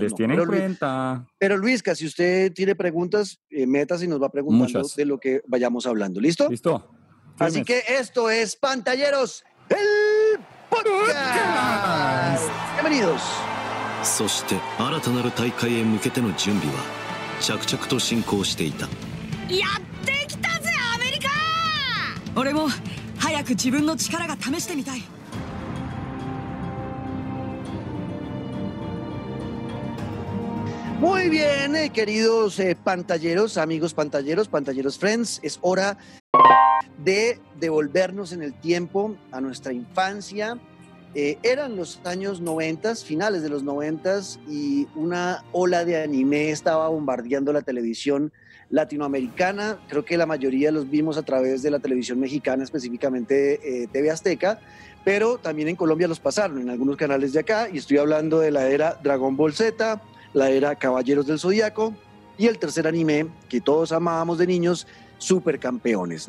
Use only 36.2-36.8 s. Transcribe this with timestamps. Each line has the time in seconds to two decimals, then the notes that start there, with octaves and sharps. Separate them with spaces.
36.34 C#6
36.39 C6
36.44 A#5
36.50 G5